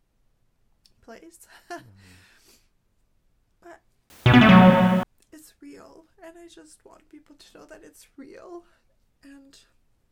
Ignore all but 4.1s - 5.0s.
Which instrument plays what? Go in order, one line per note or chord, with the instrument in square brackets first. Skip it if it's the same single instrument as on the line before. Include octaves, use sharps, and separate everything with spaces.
[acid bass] B2
B3
A3
F#3